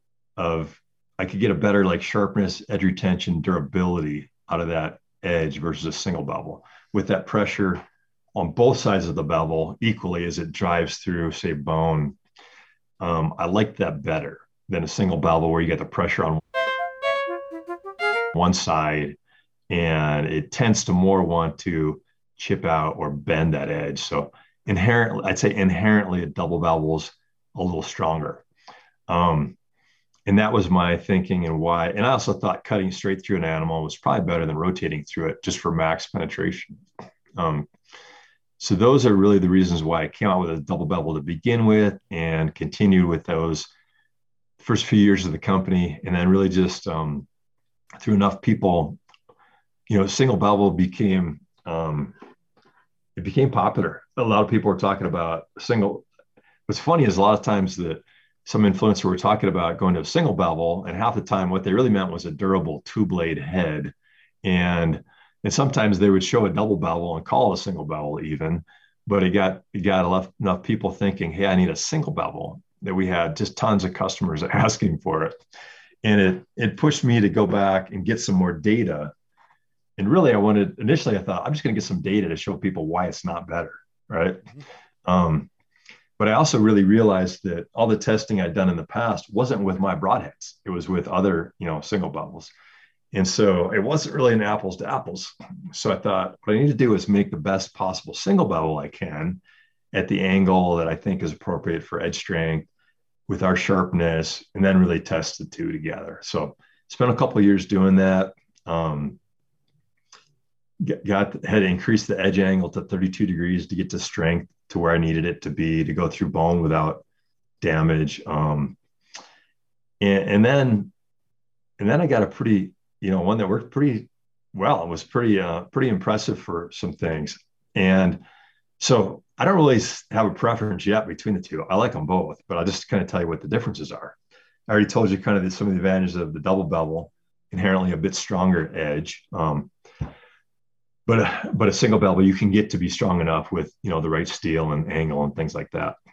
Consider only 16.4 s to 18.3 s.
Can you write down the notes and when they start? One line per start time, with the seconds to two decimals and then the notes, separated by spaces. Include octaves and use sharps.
16.54 C5 E5
16.78 F5
17.02 C#5 E5
17.27 F4
17.51 E4
17.67 F4
17.84 G4
18.00 G#4 F5
18.14 A#4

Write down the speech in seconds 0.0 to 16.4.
of I could get a better like sharpness, edge retention, durability out of that edge versus a single bevel with that pressure on both sides of the bevel equally as it drives through, say, bone. Um, I like that better than a single bevel where you get the pressure on